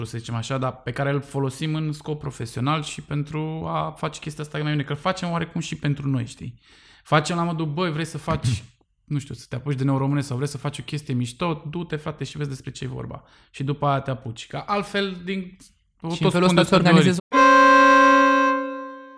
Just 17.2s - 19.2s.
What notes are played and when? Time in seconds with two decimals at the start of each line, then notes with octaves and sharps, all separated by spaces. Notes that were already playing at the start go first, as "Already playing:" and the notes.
17.32 C#4 C5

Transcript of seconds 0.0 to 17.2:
să zicem așa, dar pe care îl folosim în scop profesional și pentru a face chestia asta mai bine, că îl facem oarecum și pentru noi, știi? Facem la modul, băi, vrei să faci, nu știu, să te apuci de neuromâne sau vrei să faci o chestie mișto, du-te, frate, și vezi despre ce e vorba. Și după aia te apuci. Că altfel, din... Și în felul ăsta îți organizezi